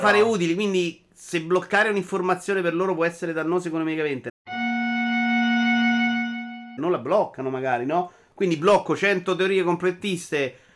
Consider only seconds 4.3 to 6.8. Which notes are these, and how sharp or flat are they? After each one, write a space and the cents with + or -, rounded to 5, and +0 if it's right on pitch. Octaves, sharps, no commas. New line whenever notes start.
A#3 +0 F#5 -10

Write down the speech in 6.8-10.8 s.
non la bloccano, magari, no? Quindi blocco 100 teorie complottiste.